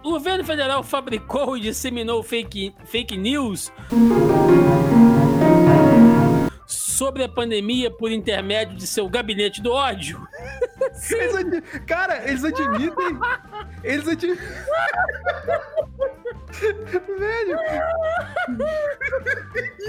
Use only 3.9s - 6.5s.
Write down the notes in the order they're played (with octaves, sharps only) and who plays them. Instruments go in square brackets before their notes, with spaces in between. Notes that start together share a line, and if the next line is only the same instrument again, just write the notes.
[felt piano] A#3
F4 G#4
C#3
D#4 G4
F3
C#4 F4
C#3
A#3
C#3
F3 D#4
C#3 D#4
C#4
A#3
C#3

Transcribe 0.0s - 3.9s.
O governo federal fabricou e disseminou fake, fake news